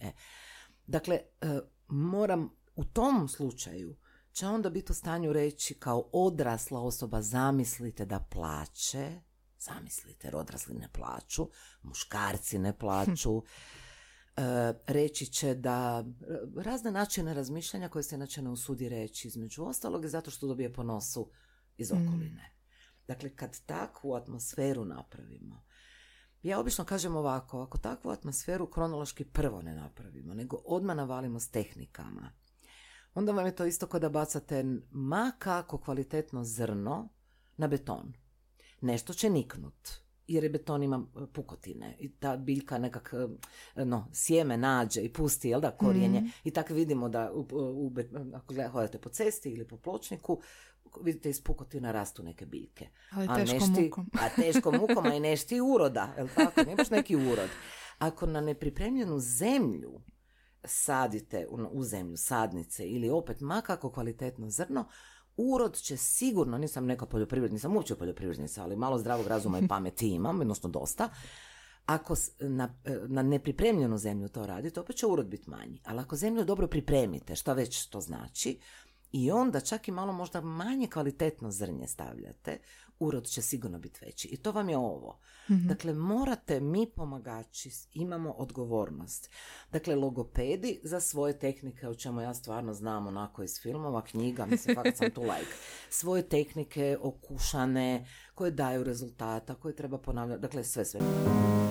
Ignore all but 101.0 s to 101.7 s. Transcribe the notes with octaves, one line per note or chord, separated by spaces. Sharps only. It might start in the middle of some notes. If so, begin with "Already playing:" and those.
Already playing: D#3 G3 B3
G#2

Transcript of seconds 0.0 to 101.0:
E. Dakle, e, moram u tom slučaju će onda biti u stanju reći kao odrasla osoba zamislite da plaće, zamislite jer odrasli ne plaću, muškarci ne plaću, e, reći će da razne načine razmišljanja koje se inače ne usudi reći između ostalog je zato što dobije po nosu iz mm. okoline. Dakle, kad takvu atmosferu napravimo, ja obično kažem ovako, ako takvu atmosferu kronološki prvo ne napravimo, nego odmah navalimo s tehnikama, onda vam je to isto kao da bacate ma kako kvalitetno zrno na beton. Nešto će niknut, jer je beton ima e, pukotine i ta biljka nekak, e, no, sjeme nađe i pusti, jel da, korijenje. Mm. I tako vidimo da u, u, ako hodate po cesti ili po pločniku, vidite iz pukotina rastu neke biljke. Ali a teškom mukom. A teškom mukom, a i nešti uroda, jel tako, ne baš neki urod. Ako na nepripremljenu zemlju sadite u zemlju sadnice ili opet makako kvalitetno zrno, urod će sigurno, nisam neka poljoprivrednica, sam uopće poljoprivrednica, ali malo zdravog razuma i pameti imam, odnosno dosta, ako na, e, na nepripremljenu zemlju to radite, opet će urod biti manji. Ali ako zemlju dobro pripremite, što već to znači, i onda čak i malo možda manje kvalitetno zrnje stavljate, urod će sigurno biti veći. I to vam je ovo. Dakle, morate, mi pomagači imamo odgovornost. Dakle, logopedi za svoje tehnike, o čemu ja stvarno znam onako iz filmova, knjiga, mislim, fakat sam tu like. Svoje tehnike okušane, koje daju rezultata, koje treba ponavljati, dakle, sve, sve.